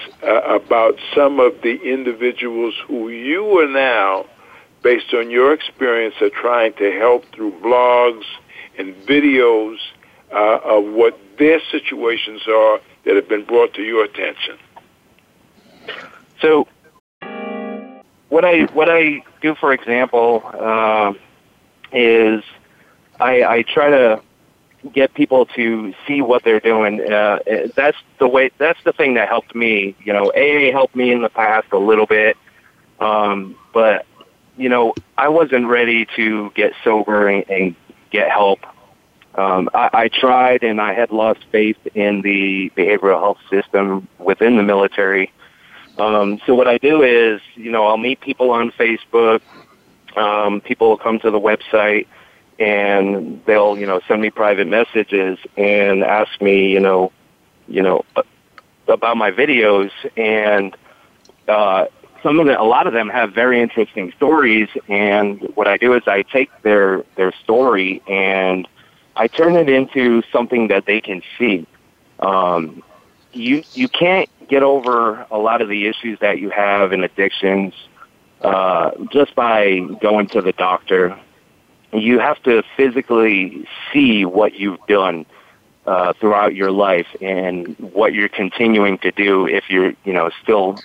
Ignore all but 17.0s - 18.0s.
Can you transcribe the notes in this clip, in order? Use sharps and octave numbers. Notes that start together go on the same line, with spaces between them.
G#3 A#3 C4 G4 C#5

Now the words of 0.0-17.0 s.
uh, about some of the individuals who you are now, based on your experience, are trying to help through blogs and videos uh, of what their situations are that have been brought to your attention. So,